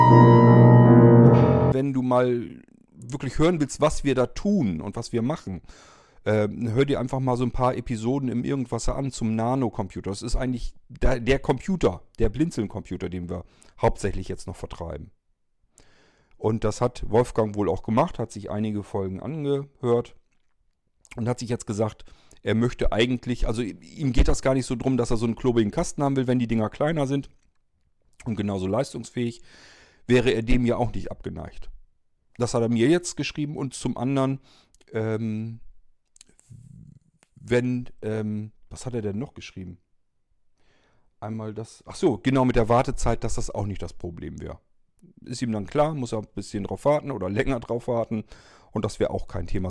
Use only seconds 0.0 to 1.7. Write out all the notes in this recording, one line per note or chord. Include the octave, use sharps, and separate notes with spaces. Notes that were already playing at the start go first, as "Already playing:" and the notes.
Already playing: B1 A#5 B5
A#2 F3 B3
B1
A#2 F3 B3
F1